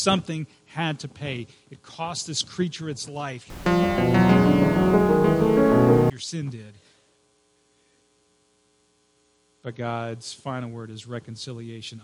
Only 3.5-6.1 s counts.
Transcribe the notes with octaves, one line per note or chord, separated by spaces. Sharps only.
F3 G3
F2
B2 F3
E2 F#3
G#3 C#4
D3
E2
F#3
G#3
D#3
E3 G#3
A3
C#4
B2
D#3